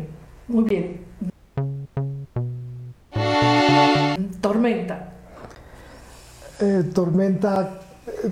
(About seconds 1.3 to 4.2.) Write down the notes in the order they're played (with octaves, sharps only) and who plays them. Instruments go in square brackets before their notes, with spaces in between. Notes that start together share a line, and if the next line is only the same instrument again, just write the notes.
[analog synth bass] C#3
C#3
B2
[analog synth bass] A2 [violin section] D4 F#4 A4 F5
[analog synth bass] B2
C#3
D3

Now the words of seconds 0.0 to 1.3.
muy bien.